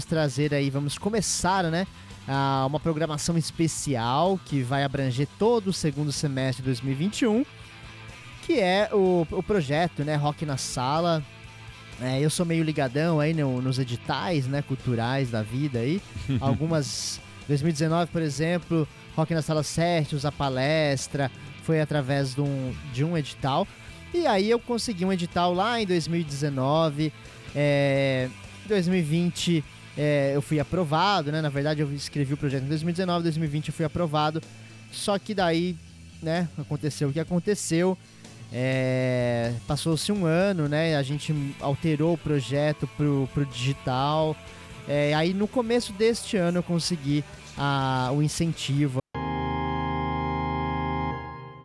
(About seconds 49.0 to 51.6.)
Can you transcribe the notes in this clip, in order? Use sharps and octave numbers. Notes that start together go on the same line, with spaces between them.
D#2 C3 A#4 G#5 C6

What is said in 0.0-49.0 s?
trazer aí, vamos começar, né? uma programação especial que vai abranger todo o segundo semestre de 2021, que é o, o projeto, né? Rock na Sala. É, eu sou meio ligadão aí no, nos editais, né? Culturais da vida aí. Algumas. 2019, por exemplo, Rock na Sala 7, a palestra, foi através de um, de um edital. E aí eu consegui um edital lá em 2019. É, 2020 é, eu fui aprovado, né? Na verdade eu escrevi o projeto em 2019, 2020 eu fui aprovado. Só que daí, né, aconteceu o que aconteceu. É, Passou-se um ano, né? A gente alterou o projeto pro, pro digital. É, aí no começo deste ano eu consegui a, o incentivo